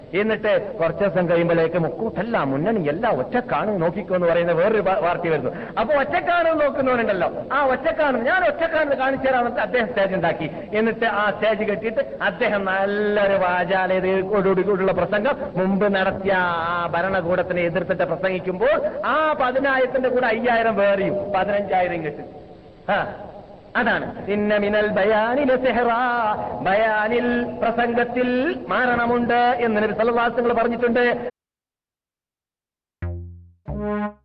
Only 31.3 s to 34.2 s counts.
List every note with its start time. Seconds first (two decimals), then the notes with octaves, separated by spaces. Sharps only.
33.02 F2
33.68 C2 D3 G#3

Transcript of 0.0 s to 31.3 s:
എന്നിട്ട് കുറച്ച് ദിവസം കഴിയുമ്പോഴേക്ക് മുക്കൂട്ടല്ല മുന്നണി എല്ലാം ഒറ്റക്കാണ് നോക്കിക്കോ എന്ന് പറയുന്ന വേറൊരു പാർട്ടി വരുന്നു. അപ്പൊ ഒറ്റക്കാണ് നോക്കുന്നവരുണ്ടല്ലോ. ആ ഒറ്റക്കാണ് ഞാൻ ഒറ്റക്കാണ് കാണിച്ചു തരാമെന്ന് അദ്ദേഹം സ്റ്റേജ് ഉണ്ടാക്കി. എന്നിട്ട് ആ സ്റ്റേജ് കെട്ടിയിട്ട് അദ്ദേഹം നല്ലൊരു വാചാലതയോടുകൂടിയുള്ള പ്രസംഗം മുമ്പ് നടത്തിയ ആ ഭരണകൂടത്തിനെ എതിർത്തിട്ട് പ്രസംഗിക്കുമ്പോൾ ആ പതിനായിരത്തിന്റെ കൂടെ അയ്യായിരം വേറെയും പതിനഞ്ചായിരം കിട്ടും ആ അതാണ്. ഇന്ന മിനൽ ബയാനിൽ സെഹറ. ബയാനിൽ പ്രസംഗത്തിൽ മാരണമുണ്ട് എന്ന് നബി സല്ലല്ലാഹു പറഞ്ഞിട്ടുണ്ട്.